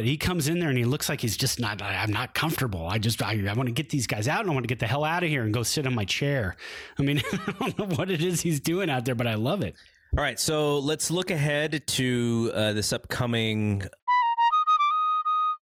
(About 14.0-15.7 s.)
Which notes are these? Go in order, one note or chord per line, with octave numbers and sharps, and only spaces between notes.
B5
A#5
A#5
D#6
D#6
D6
D#6
D#6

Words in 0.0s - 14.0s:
He comes in there and he looks like he's just not. I'm not comfortable. I just I, I want to get these guys out and I want to get the hell out of here and go sit on my chair. I mean, I don't know what it is he's doing out there, but I love it. All right, so let's look ahead to uh, this upcoming